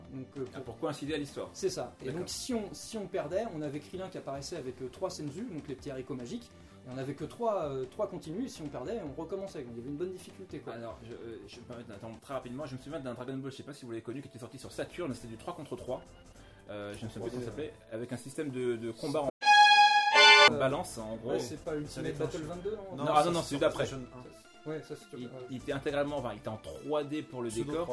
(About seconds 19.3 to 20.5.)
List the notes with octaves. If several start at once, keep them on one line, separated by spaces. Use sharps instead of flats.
G#5
G#4 D5 A5 C6 D6 F#6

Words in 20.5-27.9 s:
en pas- balance, en gros. Ouais, c'est pas Ultimate. Battle 22, non Non, ah, non, non, c'est sur d'après. PlayStation 1. Ouais, ça c'est il, ouais. il était intégralement, enfin, il était en 3D pour le Pseudo décor.